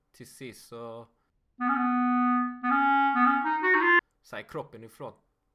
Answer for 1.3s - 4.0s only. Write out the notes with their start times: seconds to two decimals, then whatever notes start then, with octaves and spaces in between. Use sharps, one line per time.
1.60 B3
1.68 C#4
1.76 B3
2.63 B3
2.70 C#4
3.15 B3
3.26 C#4
3.44 D#4
3.63 F#4
3.74 D#4
3.81 F4